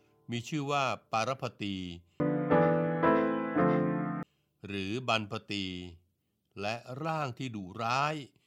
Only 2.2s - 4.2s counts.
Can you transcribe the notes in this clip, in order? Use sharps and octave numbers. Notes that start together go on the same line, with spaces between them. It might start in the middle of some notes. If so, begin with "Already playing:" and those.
Already playing: D3 F3 B3 D4
E3 B3 D4 A4
A3 C4 E4 B4
D3 F3 A3 C4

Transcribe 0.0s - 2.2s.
มีชื่อว่าปารพตี